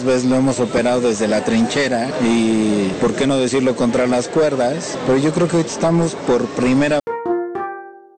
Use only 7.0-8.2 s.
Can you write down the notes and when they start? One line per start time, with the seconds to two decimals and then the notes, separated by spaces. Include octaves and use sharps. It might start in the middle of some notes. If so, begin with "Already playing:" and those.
7.07 A#4
7.26 F4
7.55 G4